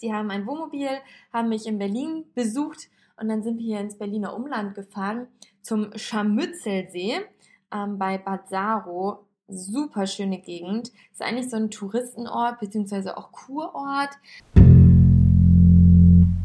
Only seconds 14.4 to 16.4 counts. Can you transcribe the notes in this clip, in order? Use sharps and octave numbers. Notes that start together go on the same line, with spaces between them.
F1 F3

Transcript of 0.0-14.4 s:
Die haben ein Wohnmobil, haben mich in Berlin besucht und dann sind wir hier ins Berliner Umland gefahren zum Scharmützelsee ähm, bei Bad Saro. Super schöne Gegend. Ist eigentlich so ein Touristenort beziehungsweise auch Kurort.